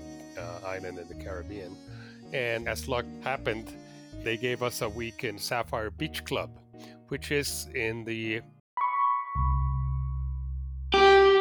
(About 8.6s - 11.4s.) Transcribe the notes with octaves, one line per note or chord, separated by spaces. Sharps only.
B5 C#6
C2
G4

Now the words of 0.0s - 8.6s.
uh, island in the Caribbean. And as luck happened, they gave us a week in Sapphire Beach Club, which is in the